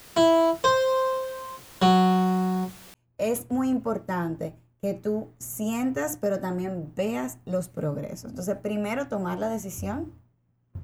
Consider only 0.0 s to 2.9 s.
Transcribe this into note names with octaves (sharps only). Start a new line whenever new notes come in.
E4
C5
F#3